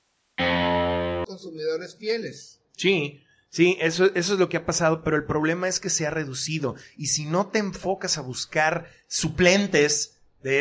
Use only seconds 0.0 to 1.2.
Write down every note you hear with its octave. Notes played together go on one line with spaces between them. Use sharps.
F2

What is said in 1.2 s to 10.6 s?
consumidores fieles. Sí, sí, eso, eso es lo que ha pasado, pero el problema es que se ha reducido. Y si no te enfocas a buscar suplentes de